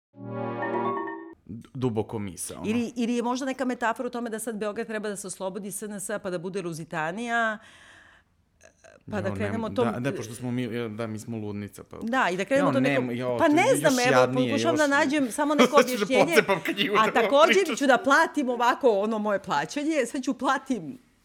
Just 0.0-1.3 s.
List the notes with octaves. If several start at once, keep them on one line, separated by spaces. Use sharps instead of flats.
A#2 G3 C#4
E4
F4
G4
E4
E4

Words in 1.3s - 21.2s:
duboko misao. Ili, ili je možda neka metafora u tome da sad Beograd treba da se oslobodi SNS pa da bude Luzitanija. Pa da krenemo nem- tom- Da, da, pošto smo mi, da, mi smo ludnica. Pa... Da, i da krenemo Jo, nem- jo, pa to ne znam, evo, pokušavam da nađem samo neko da objašnjenje. a takođe ću da platim ovako ono moje plaćanje, sve ću platim